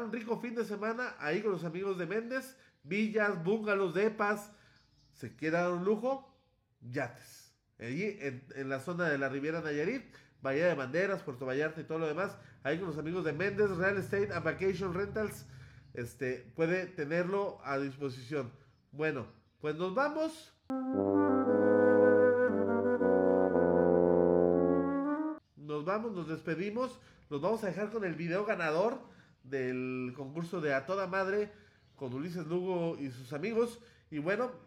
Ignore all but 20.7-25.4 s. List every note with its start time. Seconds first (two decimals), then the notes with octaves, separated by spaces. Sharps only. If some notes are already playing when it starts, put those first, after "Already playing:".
Already playing: C4
20.94 G2
21.06 D#4
21.12 D4
21.29 C4
21.46 G#2 B3
22.48 G2 A3
22.66 A#3
22.83 B3
22.99 F#2 B3
23.50 F2
24.02 B3
24.53 C#4
25.05 D4
25.17 D#4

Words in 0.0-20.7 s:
un rico fin de semana ahí con los amigos de Méndez, villas, bungalows, depas, se quiera un lujo, yates, allí en, en la zona de la Riviera Nayarit, Bahía de Banderas, Puerto Vallarta y todo lo demás, ahí con los amigos de Méndez Real Estate and Vacation Rentals, este, puede tenerlo a disposición. Bueno, pues nos vamos,